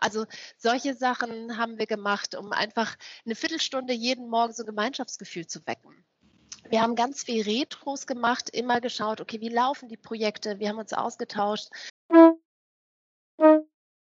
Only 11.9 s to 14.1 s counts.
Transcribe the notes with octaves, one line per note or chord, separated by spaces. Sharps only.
E4
D#4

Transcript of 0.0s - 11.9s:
Also solche Sachen haben wir gemacht, um einfach eine Viertelstunde jeden Morgen so ein Gemeinschaftsgefühl zu wecken. Wir haben ganz viel Retros gemacht, immer geschaut, okay, wie laufen die Projekte? Wir haben uns ausgetauscht,